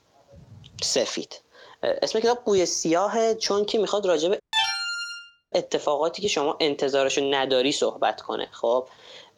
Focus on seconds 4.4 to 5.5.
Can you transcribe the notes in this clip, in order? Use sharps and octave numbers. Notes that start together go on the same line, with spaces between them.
A5
G5
F6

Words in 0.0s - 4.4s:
سفید. اسم کتاب قوی سیاهه چون که می‌خواد راجع به